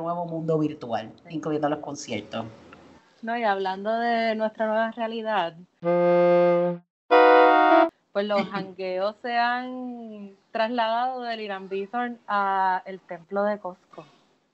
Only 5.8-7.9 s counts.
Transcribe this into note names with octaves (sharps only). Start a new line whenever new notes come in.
F3
D#4 F#4 B4 F5
E4